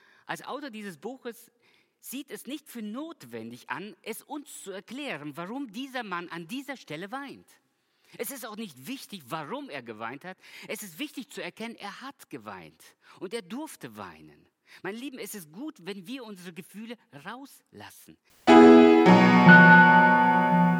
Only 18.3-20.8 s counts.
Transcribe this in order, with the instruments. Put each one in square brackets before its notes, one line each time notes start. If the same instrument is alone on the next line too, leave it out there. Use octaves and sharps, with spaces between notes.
[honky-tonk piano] B3 E4 G#4
B2 F#3
[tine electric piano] F3 A5 F#6